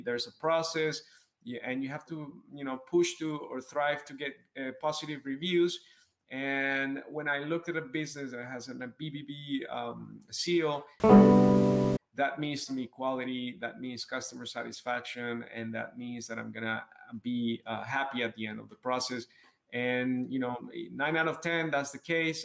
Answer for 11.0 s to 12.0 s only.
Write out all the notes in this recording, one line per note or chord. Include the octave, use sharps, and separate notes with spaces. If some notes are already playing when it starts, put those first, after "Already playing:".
A3
C3 G3 B3 D4 F#4 A4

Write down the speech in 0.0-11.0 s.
There's a process, and you have to, you know, push to or thrive to get uh, positive reviews. And when I looked at a business that has a BBB um, seal,